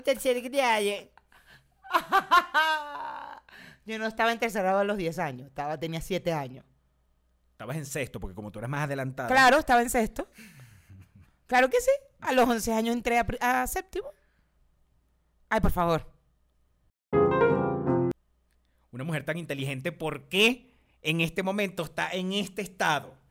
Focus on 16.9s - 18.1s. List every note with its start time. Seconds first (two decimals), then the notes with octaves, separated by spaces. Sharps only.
17.13 E2 C#3 G3 C4 F4 G#4
17.31 C5
17.41 A#4
17.50 E2 C#3 G3 C4 F4
17.86 C3 F3